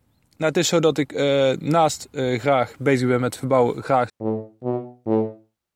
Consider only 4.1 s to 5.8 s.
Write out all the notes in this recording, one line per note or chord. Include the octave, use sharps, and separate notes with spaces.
A2
B2
A2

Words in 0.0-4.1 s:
nou, het is zo dat ik uh, naast uh, graag bezig ben met verbouwen, graag